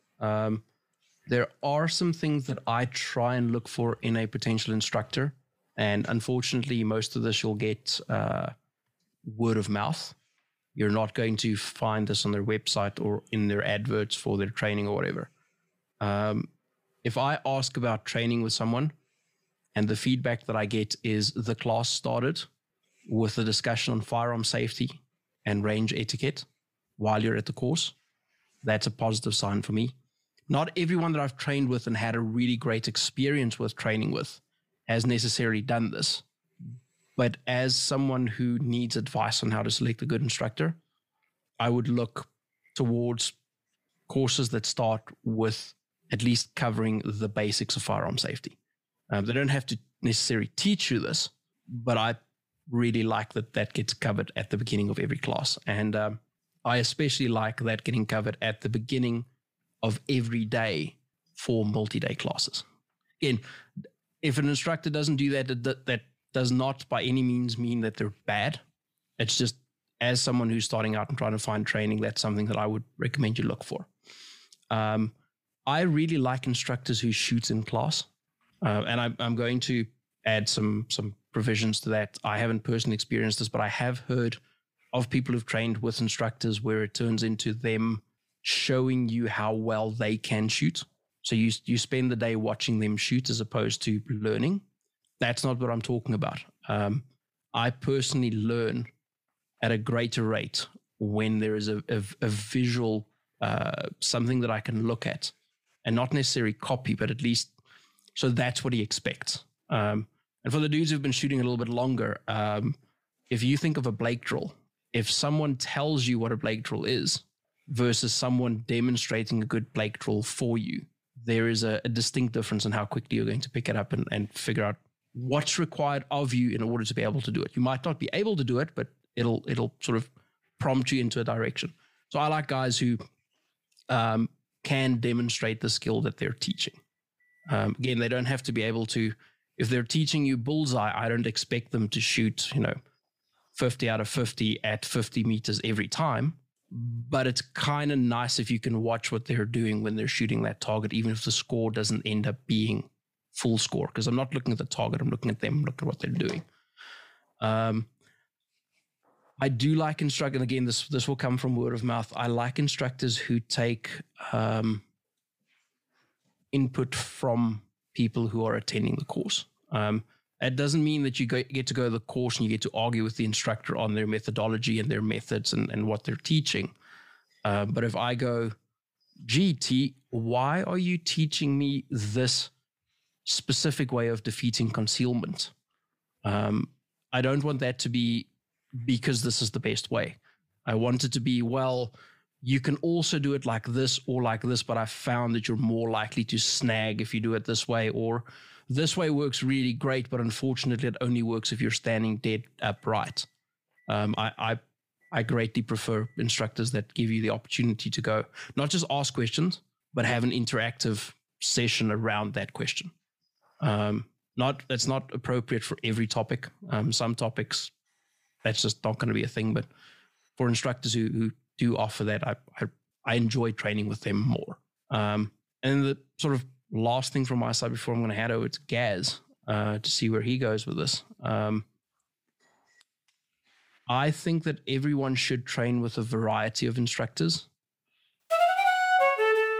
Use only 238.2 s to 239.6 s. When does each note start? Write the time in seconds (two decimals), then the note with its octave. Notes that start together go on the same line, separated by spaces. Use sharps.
238.31 E5
238.39 F5
238.48 F#5
238.57 G5
238.66 F#5
239.00 C#5
239.18 A4
239.35 A4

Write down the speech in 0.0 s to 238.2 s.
Um, there are some things that I try and look for in a potential instructor, and unfortunately, most of this you'll get uh, word of mouth. You're not going to find this on their website or in their adverts for their training or whatever. Um, if I ask about training with someone, and the feedback that I get is the class started with a discussion on firearm safety and range etiquette while you're at the course. That's a positive sign for me. Not everyone that I've trained with and had a really great experience with training with has necessarily done this. But as someone who needs advice on how to select a good instructor, I would look towards courses that start with at least covering the basics of firearm safety. Um, they don't have to necessarily teach you this, but I really like that that gets covered at the beginning of every class. And um, I especially like that getting covered at the beginning of every day for multi day classes. Again, if an instructor doesn't do that, that, that does not by any means mean that they're bad. It's just as someone who's starting out and trying to find training, that's something that I would recommend you look for. Um, I really like instructors who shoot in class. Uh, and I, I'm going to add some some provisions to that. I haven't personally experienced this, but I have heard of people who've trained with instructors where it turns into them showing you how well they can shoot. So you you spend the day watching them shoot as opposed to learning. That's not what I'm talking about. Um, I personally learn at a greater rate when there is a, a, a visual uh, something that I can look at and not necessarily copy, but at least so that's what he expects. Um, and for the dudes who've been shooting a little bit longer, um, if you think of a Blake drill, if someone tells you what a Blake drill is versus someone demonstrating a good Blake drill for you, there is a, a distinct difference in how quickly you're going to pick it up and, and figure out what's required of you in order to be able to do it. You might not be able to do it, but it'll it'll sort of prompt you into a direction. So I like guys who um, can demonstrate the skill that they're teaching. Um, again, they don't have to be able to if they're teaching you bullseye, I don't expect them to shoot, you know, 50 out of 50 at 50 meters every time. But it's kind of nice if you can watch what they're doing when they're shooting that target, even if the score doesn't end up being full score. Because I'm not looking at the target, I'm looking at them, looking at what they're doing. Um, I do like instruct, and again, this this will come from word of mouth. I like instructors who take um, input from people who are attending the course. Um, it doesn't mean that you get to go to the course and you get to argue with the instructor on their methodology and their methods and, and what they're teaching. Uh, but if I go, GT, why are you teaching me this specific way of defeating concealment? Um, I don't want that to be because this is the best way. I want it to be, well, you can also do it like this or like this, but I found that you're more likely to snag if you do it this way, or this way works really great, but unfortunately, it only works if you're standing dead upright. Um, I, I, I greatly prefer instructors that give you the opportunity to go, not just ask questions, but have an interactive session around that question. Um, not that's not appropriate for every topic. Um, some topics that's just not going to be a thing, but for instructors who, who do offer that, I, I, I enjoy training with them more. Um, and the sort of last thing from my side before I'm going to hand over to Gaz uh, to see where he goes with this. Um, I think that everyone should train with a variety of instructors.